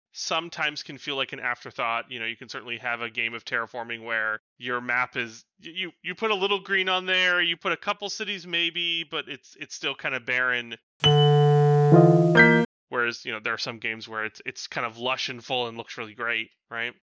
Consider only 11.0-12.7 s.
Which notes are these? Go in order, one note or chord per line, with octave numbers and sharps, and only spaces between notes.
D3 F#7
E3 F4 D#5
A#3 G6 B6